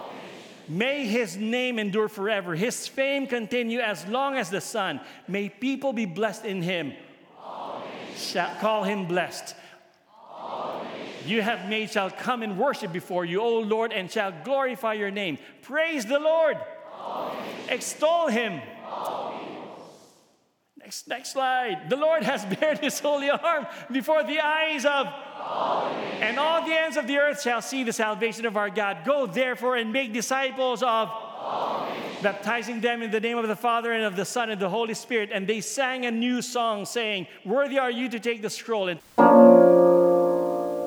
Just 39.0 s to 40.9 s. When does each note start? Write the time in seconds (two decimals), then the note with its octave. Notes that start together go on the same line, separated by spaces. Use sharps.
39.18 F3 A#3 C#4 D4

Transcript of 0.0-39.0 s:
May his name endure forever, his fame continue as long as the sun. May people be blessed in him. Shall call him blessed. You have made shall come and worship before you, O Lord, and shall glorify your name. Praise the Lord. Extol him. Next, next slide. The Lord has bared his holy arm before the eyes of and all the ends of the earth shall see the salvation of our God. Go therefore and make disciples of baptizing them in the name of the Father and of the Son and the Holy Spirit. And they sang a new song, saying, Worthy are you to take the scroll and